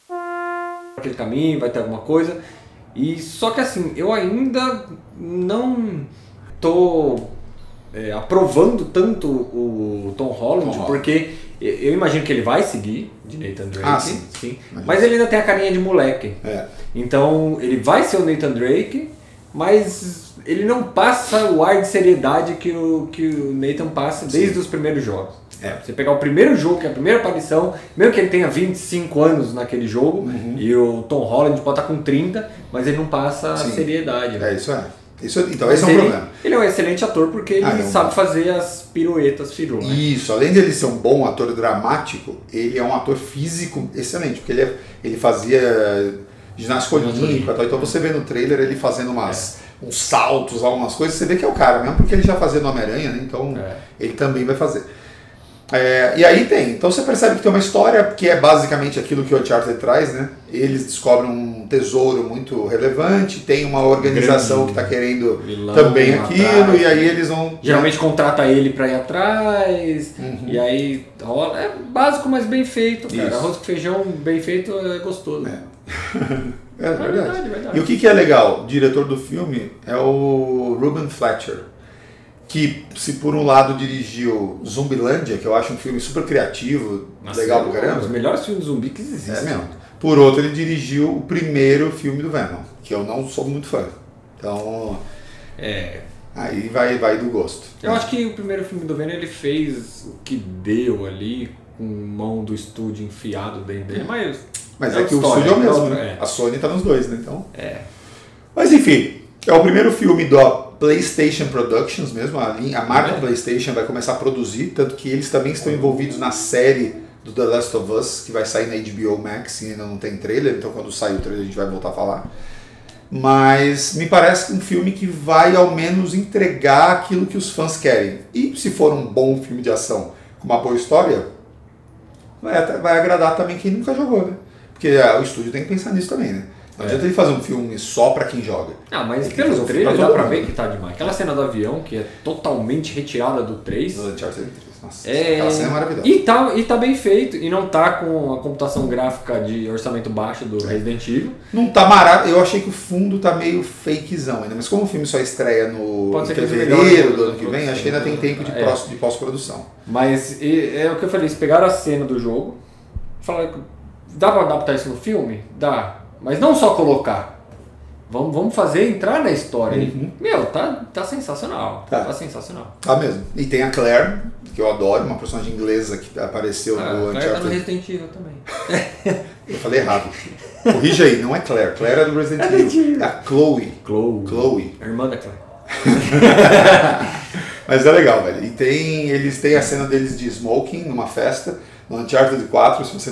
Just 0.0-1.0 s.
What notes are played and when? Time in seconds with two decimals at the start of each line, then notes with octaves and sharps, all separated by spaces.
0.11 F4